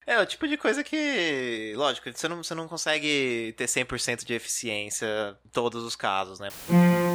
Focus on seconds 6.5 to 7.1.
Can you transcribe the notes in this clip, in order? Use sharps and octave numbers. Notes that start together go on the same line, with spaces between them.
F3